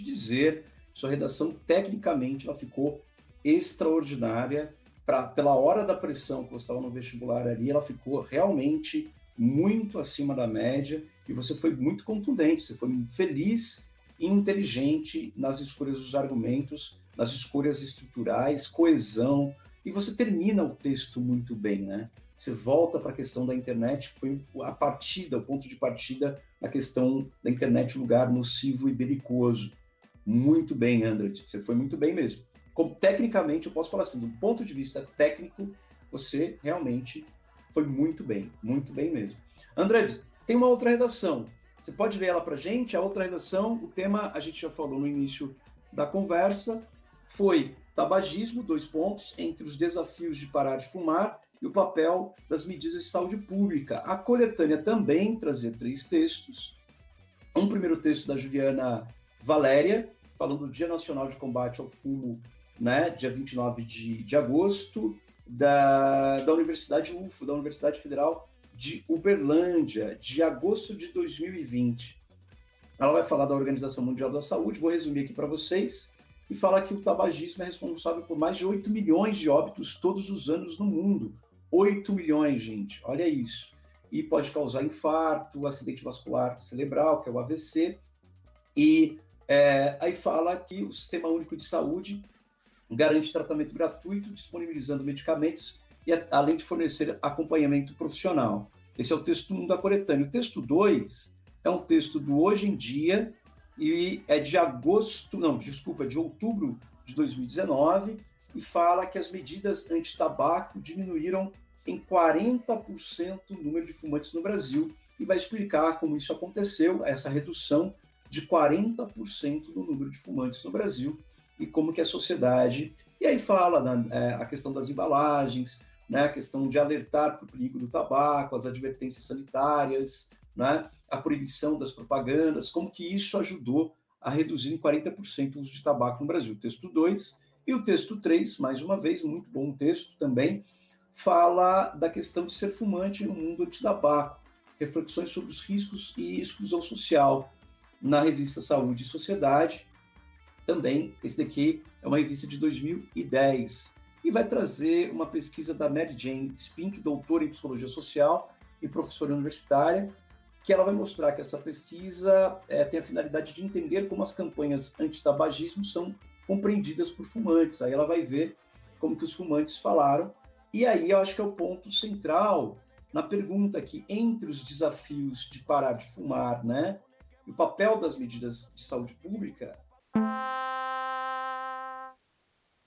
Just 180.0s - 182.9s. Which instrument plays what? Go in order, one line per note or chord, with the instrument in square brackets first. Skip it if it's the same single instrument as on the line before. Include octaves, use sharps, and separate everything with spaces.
[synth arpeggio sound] A3 [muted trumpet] C4